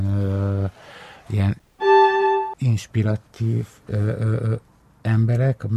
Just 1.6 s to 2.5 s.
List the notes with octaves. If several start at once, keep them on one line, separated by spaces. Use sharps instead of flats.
G4 A5